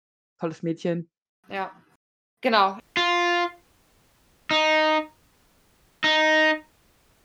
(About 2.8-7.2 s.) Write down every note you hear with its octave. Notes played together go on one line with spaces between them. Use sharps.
F4
D#4
D#4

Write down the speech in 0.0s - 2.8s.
tolles Mädchen. Ja. Genau.